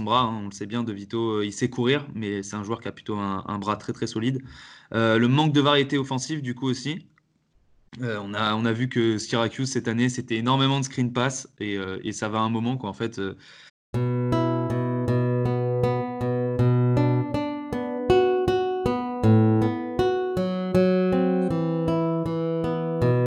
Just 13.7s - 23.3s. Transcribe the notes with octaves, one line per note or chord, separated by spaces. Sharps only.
B2
E4
B2
B2
B3
B3
B2
B2
D4
D4
B3
F#4
F#4
B3
A2
B3
F#4
F#3
F#3
C4
E3
E4
E3
B3
B2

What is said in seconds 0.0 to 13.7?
bras. Hein. On le sait bien, De Vito, il sait courir, mais c'est un joueur qui a plutôt un, un bras très très solide. le manque de variété offensive, du coup aussi. Euh, on, a, on a vu que Syracuse cette année, c'était énormément de screen pass et, euh, et, ça va à un moment qu'en fait, euh,